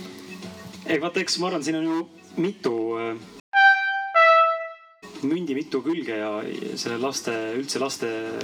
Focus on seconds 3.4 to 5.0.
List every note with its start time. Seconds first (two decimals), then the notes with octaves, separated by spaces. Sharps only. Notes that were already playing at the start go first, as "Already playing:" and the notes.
3.54 G5
4.15 E5